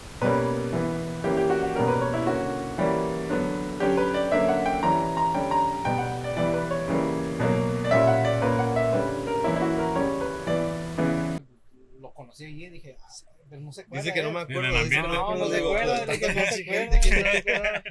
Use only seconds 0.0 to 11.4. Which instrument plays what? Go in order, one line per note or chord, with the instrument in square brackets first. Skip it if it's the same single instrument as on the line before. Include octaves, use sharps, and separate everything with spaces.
[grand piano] B2 G3 A#3 C#4 B4
E3 B3
E3 A#3 C#4 G4
G4
F#4
F#4
B2 G3 A#3 C#4 A#4
B4
C#5
E4
D3 A#3 C#4 F#4
E3 G3 A#3 C#4
D3 F#3 B3
D3 F#3 C#4 G4
B4
D5
D3 F#3 A#3 C#4 E5
F#5
G5
E3 G3 C#4 A#5
A#5
D3 G3 C#4 G5
A#5
B2 G3 B3 G5
F#5
D5
E3 G3 B3 D5
B4
C#5
C#3 E3 G3 A#3
B2 F#3 A#3
D5
A#2 G3 C#4 E5
F#5
D5
A#2 A#3 C#4 B4
F#5
E5
D3 G3 C#4 B4
A#4
E3 A#3 C#4 E4
E4
F#4
A#4
C#3 G3 C#4 C#5
B4
E3 B3 D5
C#3 E3 B3